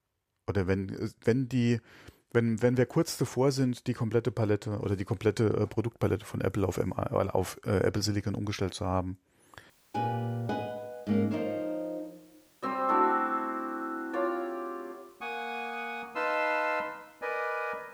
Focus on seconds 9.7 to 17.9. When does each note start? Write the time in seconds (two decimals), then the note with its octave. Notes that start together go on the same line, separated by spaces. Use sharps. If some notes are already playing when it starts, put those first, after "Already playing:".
9.94 A#2 G4 B4 G#5
10.49 B4 D#5 F#5 G#5
11.07 G#2 A#3 C#4
11.31 F3 D#4 F4 A#4 C5 C#5
12.62 G3 C4 G4
12.89 A3 D4 E4 F#4
14.13 F4 G4 C#5 D5
15.21 A#3 F#5 G#5 C#6 D#6
16.15 D#4 B4 F5 A5 C6 E6
17.22 A#4 B4 D5 D#5 G#5